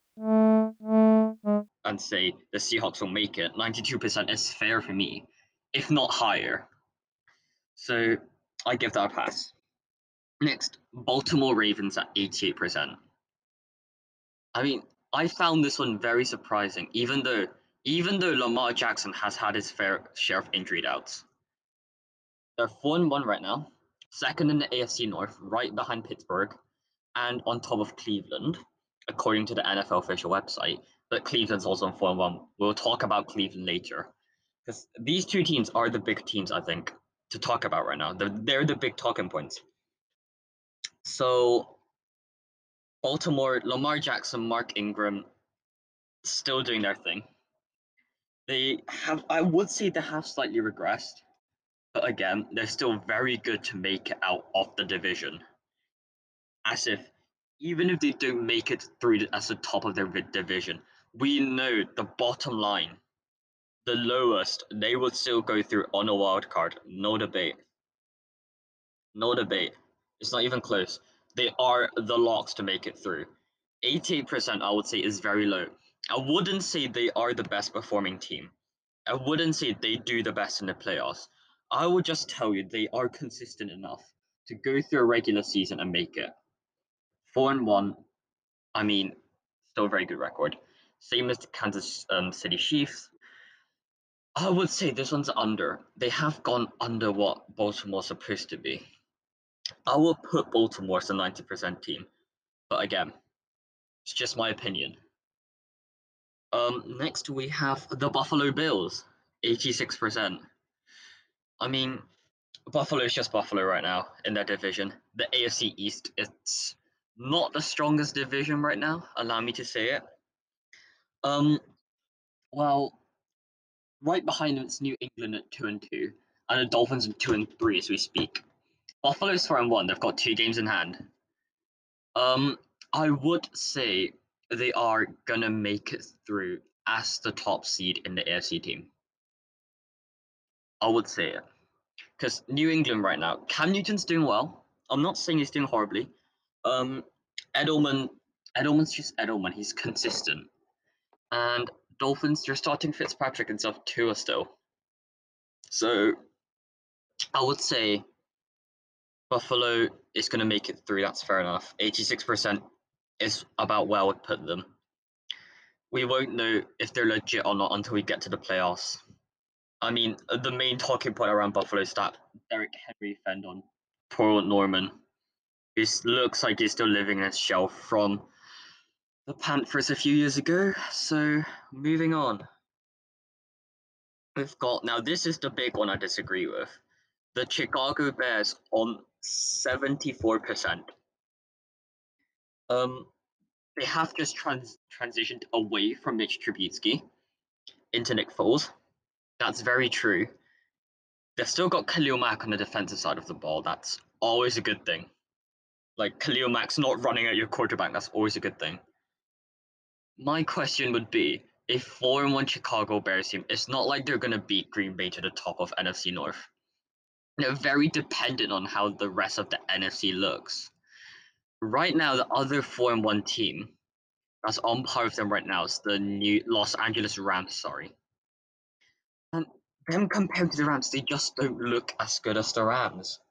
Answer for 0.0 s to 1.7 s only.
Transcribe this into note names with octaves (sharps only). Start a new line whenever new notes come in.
A3
A3
G#3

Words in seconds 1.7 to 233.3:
and say the Seahawks will make it. 92% is fair for me, if not higher. So I give that a pass. Next, Baltimore Ravens at 88%. I mean, I found this one very surprising, even though even though Lamar Jackson has had his fair share of injury doubts. They're 4 and 1 right now, second in the AFC North, right behind Pittsburgh, and on top of Cleveland, according to the NFL official website. But Cleveland's also on 4 and 1. We'll talk about Cleveland later. Because these two teams are the big teams, I think, to talk about right now. They're, they're the big talking points. So, Baltimore, Lamar Jackson, Mark Ingram, still doing their thing. They have, I would say, they have slightly regressed, but again, they're still very good to make it out of the division. As if, even if they don't make it through as the top of their division, we know the bottom line, the lowest, they would still go through on a wild card. No debate. No debate. It's not even close. They are the locks to make it through. 88%, I would say, is very low. I wouldn't say they are the best performing team. I wouldn't say they do the best in the playoffs. I will just tell you they are consistent enough to go through a regular season and make it. Four and one, I mean, still a very good record. Same as the Kansas um, City Chiefs. I would say this one's under. They have gone under what Baltimore's supposed to be. I will put Baltimore as a 90% team. But again, it's just my opinion. Um, next we have the Buffalo Bills, 86%. I mean, Buffalo is just Buffalo right now in their division. The AFC East, it's not the strongest division right now, allow me to say it. Um, well, right behind them it's New England at 2 and 2, and the Dolphins at 2 and 3 as we speak. Buffalo's 4 and 1, they've got two games in hand. Um, I would say they are gonna make it through as the top seed in the AFC team. I would say it. Because New England right now, Cam Newton's doing well. I'm not saying he's doing horribly. Um, Edelman, Edelman's just Edelman. He's consistent. And Dolphins, you're starting Fitzpatrick and stuff too still. So I would say Buffalo is going to make it through. That's fair enough. 86% is about where I would put them. We won't know if they're legit or not until we get to the playoffs. I mean, the main talking point around Buffalo is that Derrick Henry fend on poor Norman. He looks like he's still living in a shell from the Panthers a few years ago. So, moving on. We've got now, this is the big one I disagree with. The Chicago Bears on 74%. Um, they have just trans- transitioned away from Mitch Trubisky into Nick Foles. That's very true. They've still got Khalil Mack on the defensive side of the ball. That's always a good thing. Like Khalil Mack's not running at your quarterback. That's always a good thing. My question would be: a four and one Chicago Bears team, it's not like they're gonna beat Green Bay to the top of NFC North. They're very dependent on how the rest of the NFC looks right now the other four and one team that's on par with them right now is the new Los Angeles Rams. Sorry, and them compared to the Rams, they just don't look as good as the Rams.